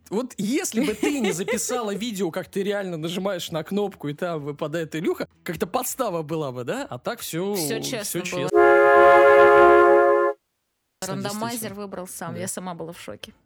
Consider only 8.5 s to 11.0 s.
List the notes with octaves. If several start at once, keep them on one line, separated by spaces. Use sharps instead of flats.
F4 G#4 C#5